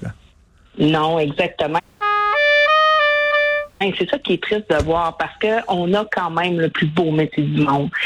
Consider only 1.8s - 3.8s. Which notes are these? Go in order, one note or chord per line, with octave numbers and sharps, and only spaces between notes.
G#4
D5
D#5
D5
D5